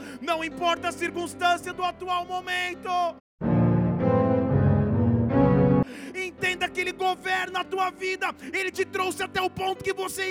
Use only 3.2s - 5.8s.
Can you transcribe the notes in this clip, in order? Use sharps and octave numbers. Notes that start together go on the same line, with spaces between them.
D#2 A#2 D3 F3
F#2 A2 E3 G#3 C4
G1 D2 C#3 G#3
E2 G2 A#2 A#3
F1 B1 C#3 F#3 B3 C#4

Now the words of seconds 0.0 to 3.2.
não importa a circunstância do atual momento,